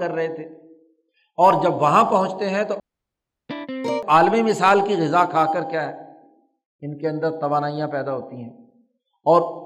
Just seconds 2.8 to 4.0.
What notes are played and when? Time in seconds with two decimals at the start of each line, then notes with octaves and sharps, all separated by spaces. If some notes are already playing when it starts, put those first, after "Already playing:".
3.51 D4 E4
3.69 C4
3.84 A#4 C5 D5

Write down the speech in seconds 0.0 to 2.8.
کر رہے تھے۔ اور جب وہاں پہنچتے ہیں تو